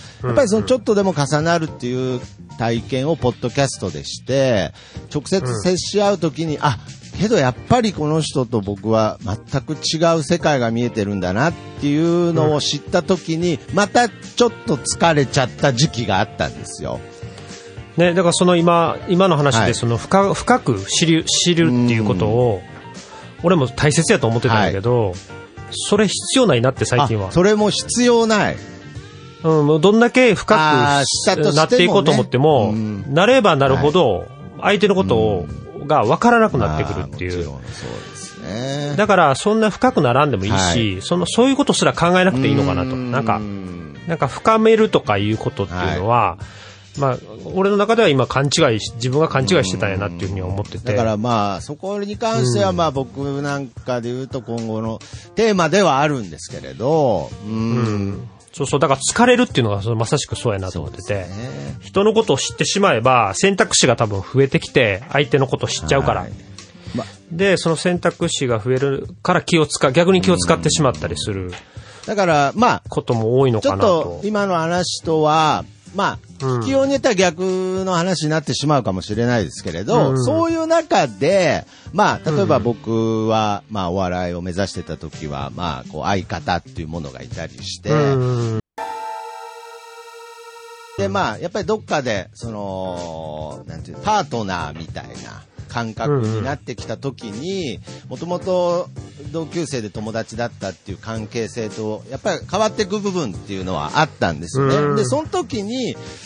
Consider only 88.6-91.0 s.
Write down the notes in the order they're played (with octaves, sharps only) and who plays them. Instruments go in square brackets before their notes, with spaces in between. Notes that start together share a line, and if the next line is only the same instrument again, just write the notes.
[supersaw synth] A#4 E6 [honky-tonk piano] E5 G5 A#5 [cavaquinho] A5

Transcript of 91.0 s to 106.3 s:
で、まあ、やっぱりどっかで、その、なんていうのパートナーみたいな、感覚になってきた時に、もともと同級生で友達だったっていう関係性と、やっぱり変わっていく部分っていうのはあったんですよね。うん。で、その時に、